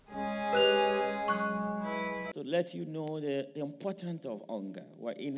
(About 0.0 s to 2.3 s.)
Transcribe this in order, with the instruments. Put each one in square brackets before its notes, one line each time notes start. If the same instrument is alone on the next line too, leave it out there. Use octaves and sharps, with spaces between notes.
[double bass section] G#3 [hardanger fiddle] C#4 G#4
[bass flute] G4 [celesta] B4 F#6 F7
[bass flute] F#3 [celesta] C#6 F#6
[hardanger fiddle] E4 B4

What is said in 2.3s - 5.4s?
to let you know the, the importance of hunger in